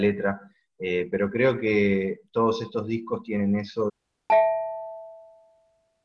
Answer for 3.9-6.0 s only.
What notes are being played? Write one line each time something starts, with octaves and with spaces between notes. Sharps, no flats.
E5 A5